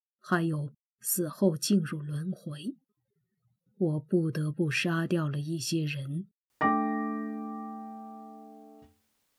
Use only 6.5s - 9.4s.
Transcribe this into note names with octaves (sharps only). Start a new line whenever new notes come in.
A3 D4 G5 D6 A#6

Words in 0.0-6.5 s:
还有死后进入轮回，我不得不杀掉了一些人，